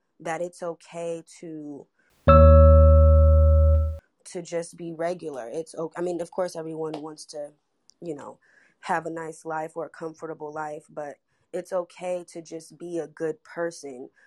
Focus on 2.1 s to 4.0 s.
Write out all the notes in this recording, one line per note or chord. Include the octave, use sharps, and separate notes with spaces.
D#2 C#5 E6